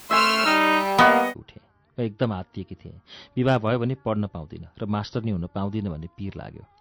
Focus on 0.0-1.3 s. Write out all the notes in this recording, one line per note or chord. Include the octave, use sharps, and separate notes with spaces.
A3 E5 G#5 C6 E6 F6
G3 D#4
A#3 B3 D#5 F#5 C#6